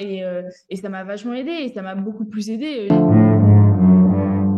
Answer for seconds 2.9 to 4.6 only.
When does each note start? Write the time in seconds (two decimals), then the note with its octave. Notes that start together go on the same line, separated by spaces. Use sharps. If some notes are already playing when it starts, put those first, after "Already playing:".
Already playing: D3 F3 A3
3.08 A2
3.42 G#2
3.75 F#2
4.10 G2